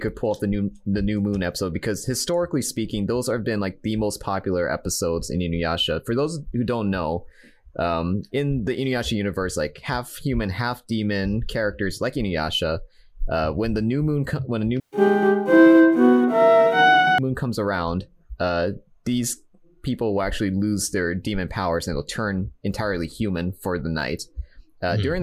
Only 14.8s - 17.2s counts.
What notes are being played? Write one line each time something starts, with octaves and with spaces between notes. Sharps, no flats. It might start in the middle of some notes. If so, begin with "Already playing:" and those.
G#3 G4
E4 C5
B3 F#4
A#4 E5
F#5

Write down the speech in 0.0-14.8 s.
could pull off the new the new moon episode because historically speaking, those have been like the most popular episodes in Inuyasha. For those who don't know, um, in the Inuyasha universe, like half human, half demon characters like Inuyasha, uh, when the new moon co- when a new